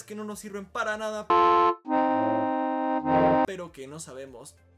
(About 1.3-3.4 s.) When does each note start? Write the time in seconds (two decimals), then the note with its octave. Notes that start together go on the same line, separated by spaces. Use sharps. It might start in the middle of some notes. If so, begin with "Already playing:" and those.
Already playing: F4 A4
1.87 C4 D#4
2.10 A2
3.01 F2 D#3 C4 D#4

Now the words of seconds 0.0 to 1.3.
que no nos sirven para nada,